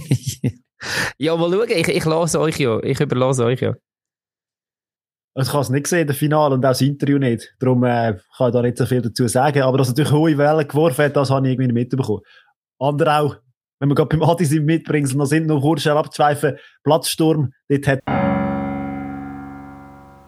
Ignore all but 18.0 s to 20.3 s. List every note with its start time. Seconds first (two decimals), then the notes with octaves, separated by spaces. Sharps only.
18.07 C#2 F#2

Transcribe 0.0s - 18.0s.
ja, mal schauen, ich, ich lasse euch ja. Ich überlasse euch ja. Ich habe es nicht gesehen, das Finale und auch das Interview nicht. Darum äh, kann ich da nicht so viel dazu sagen. Aber dass natürlich hohe Wellen geworfen hat, das habe ich irgendwie nicht mitbekommen. Andere auch, wenn wir gerade beim Adis mitbringen, noch sind, noch kurz schnell abzweifeln, Platzsturm, dort hat